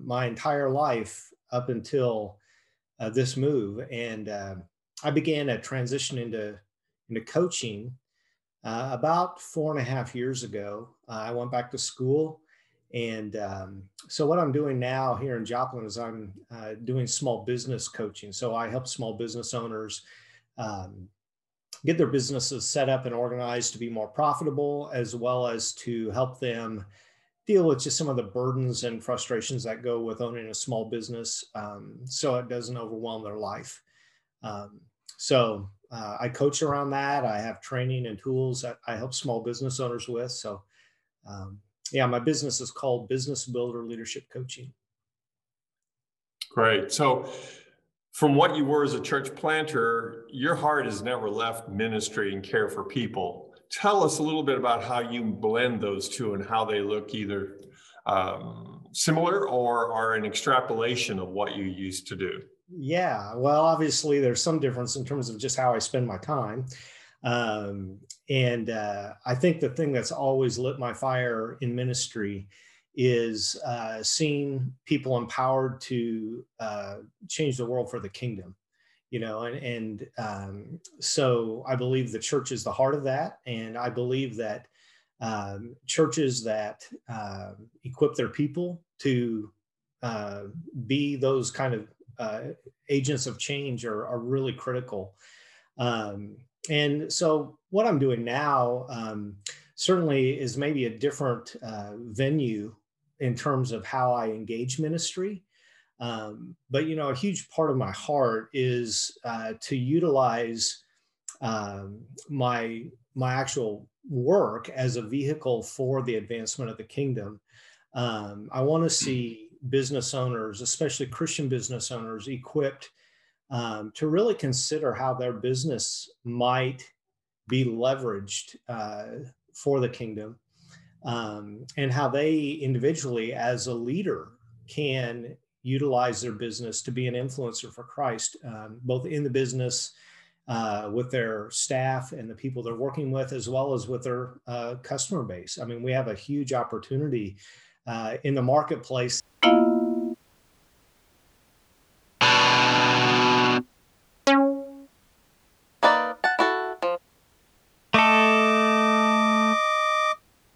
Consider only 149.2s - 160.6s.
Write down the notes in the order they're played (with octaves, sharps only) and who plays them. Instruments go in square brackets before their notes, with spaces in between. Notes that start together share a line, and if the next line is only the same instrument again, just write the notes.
[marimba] A#3 B3 E4 F4 D#5 F5
[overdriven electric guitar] B2 D4
[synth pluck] C#4
[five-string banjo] A#3 D#4 B4 D5
F#5 A5
E4 F#4 A4
F3
[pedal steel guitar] A3 A4 [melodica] D#5 D6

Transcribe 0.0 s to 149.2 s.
my entire life up until uh, this move. And uh, I began a transition into, into coaching uh, about four and a half years ago. Uh, I went back to school. And um, so, what I'm doing now here in Joplin is I'm doing small business coaching. So, I help small business owners um, get their businesses set up and organized to be more profitable, as well as to help them deal with just some of the burdens and frustrations that go with owning a small business um, so it doesn't overwhelm their life. Um, so uh, I coach around that. I have training and tools that I help small business owners with. So, um, yeah, my business is called Business Builder Leadership Coaching. Great. So, from what you were as a church planter, your heart has never left ministry and care for people tell us a little bit about how you blend those two and how they look either um, similar or are an extrapolation of what you used to do. Yeah, well, obviously, there's some difference in terms of just how I spend my time. Um, and uh, I think the thing that's always lit my fire in ministry is uh, seeing people empowered to uh, change the world for the kingdom you know and and um, so i believe the church is the heart of that. And i believe that um, churches that uh, equip their people to uh, be those kind of uh, agents of change are, are really critical. Um, and so what i'm doing now um, certainly is maybe a different uh, venue in terms of how i engage ministry. Um, but you know, a huge part of my heart is uh, to utilize um, my my actual work as a vehicle for the advancement of the kingdom. Um, I want to see business owners, especially Christian business owners, equipped um, to really consider how their business might be leveraged uh, for the kingdom um, and how they individually, as a leader, can utilize their business to be an influencer for Christ, um, both in the business, uh, with their staff and the people they're working with, as well as with their uh, customer base. I mean, we have a huge opportunity uh, in the marketplace